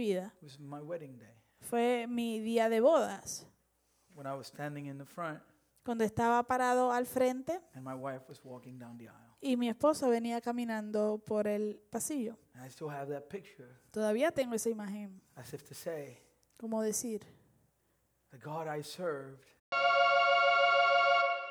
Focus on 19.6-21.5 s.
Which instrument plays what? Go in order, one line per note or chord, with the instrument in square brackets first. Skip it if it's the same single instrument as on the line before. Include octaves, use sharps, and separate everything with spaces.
[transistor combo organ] C#5 F5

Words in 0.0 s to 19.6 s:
vida was my wedding day fue mi día de bodas, when I was standing in the front cuando estaba parado al frente and my wife was walking down the aisle. Y mi esposa venía caminando por el pasillo. And I still have that picture Todavía tengo esa imagen, as if to say, como decir the God I served